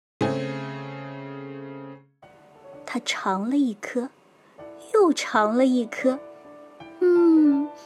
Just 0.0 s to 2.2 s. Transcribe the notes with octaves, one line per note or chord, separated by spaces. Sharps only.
C#3 A3 C4 G#4